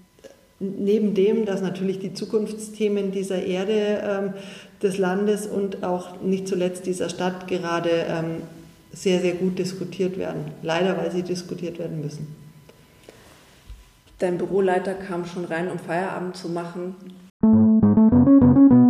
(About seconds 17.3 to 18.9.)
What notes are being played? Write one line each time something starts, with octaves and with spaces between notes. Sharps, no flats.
A3
G#2
G#2 G#3
A3
F#2 C#3 B3
C#4
F#2 C#3 B3
C#4
B2 B3